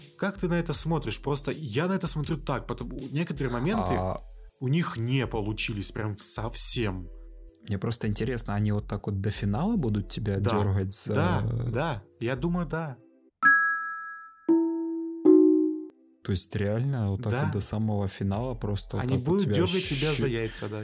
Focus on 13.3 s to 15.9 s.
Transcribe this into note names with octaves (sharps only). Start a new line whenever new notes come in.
E6 G#6
E4
D#4 F#4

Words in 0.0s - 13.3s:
Как ты на это смотришь? Просто я на это смотрю так, потому некоторые моменты А у них не получились прям совсем. Мне просто интересно, они вот так вот до финала будут тебя Да. дергать за... Да, да, я думаю, да.